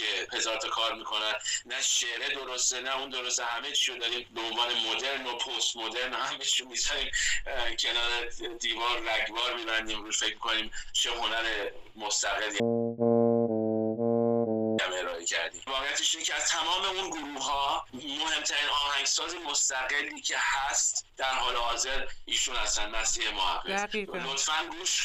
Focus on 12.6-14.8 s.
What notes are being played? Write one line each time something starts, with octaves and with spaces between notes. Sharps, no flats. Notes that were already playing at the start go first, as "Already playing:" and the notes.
Already playing: A#2
A#2
A2
A#2
A2